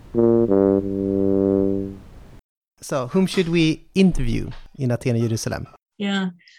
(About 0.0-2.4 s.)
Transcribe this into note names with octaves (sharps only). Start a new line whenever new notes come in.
A#2
G2
G2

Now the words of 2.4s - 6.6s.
So, whom should we interview in Athena, Jerusalem? Yeah.